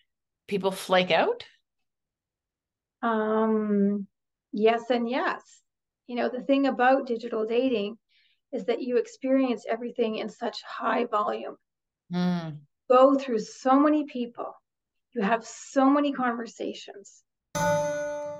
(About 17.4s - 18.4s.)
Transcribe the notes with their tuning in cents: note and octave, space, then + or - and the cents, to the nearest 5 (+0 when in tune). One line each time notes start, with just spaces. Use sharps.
D4 +0 B5 +45 D#6 +0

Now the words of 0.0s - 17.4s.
people flake out? Um yes and yes. You know the thing about digital dating is that you experience everything in such high volume. Mm. Go through so many people, you have so many conversations,